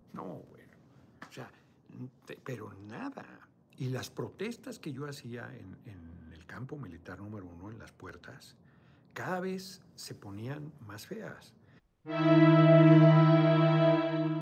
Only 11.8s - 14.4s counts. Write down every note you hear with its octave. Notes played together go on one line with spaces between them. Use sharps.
D#3 E4 E5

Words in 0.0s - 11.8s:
No, bueno, o sea, pero nada. Y las protestas que yo hacía en el campo militar número uno, en las puertas, cada vez se ponían más feas,